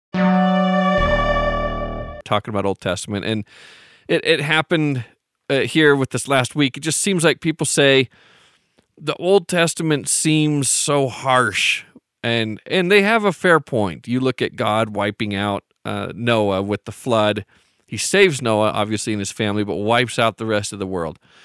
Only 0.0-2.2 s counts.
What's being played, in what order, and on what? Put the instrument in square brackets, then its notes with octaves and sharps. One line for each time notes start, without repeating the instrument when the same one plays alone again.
[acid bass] F#3 [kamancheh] D5
[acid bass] D#1